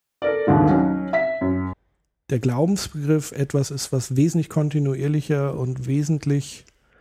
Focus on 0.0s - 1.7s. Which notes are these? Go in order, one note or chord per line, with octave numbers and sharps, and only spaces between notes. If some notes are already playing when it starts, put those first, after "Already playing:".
A4 A#4 D5
D#1 G#1 D#2 G#2 D3 D#3
F#3 C#4 D#4
E5 B6
F#2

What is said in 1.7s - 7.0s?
der Glaubensbegriff etwas ist, was wesentlich kontinuierlicher und wesentlich